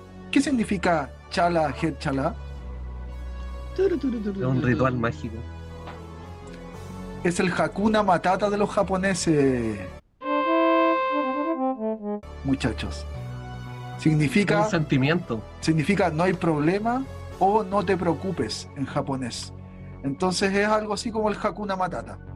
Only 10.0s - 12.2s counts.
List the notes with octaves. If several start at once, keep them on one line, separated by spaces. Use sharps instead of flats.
D4 C5
E4
D4
C4
D4
E4
C4
A3
G#3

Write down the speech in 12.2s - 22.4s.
muchachos. Significa. Un sentimiento. Significa no hay problema o no te preocupes en japonés. Entonces es algo así como el Hakuna Matata,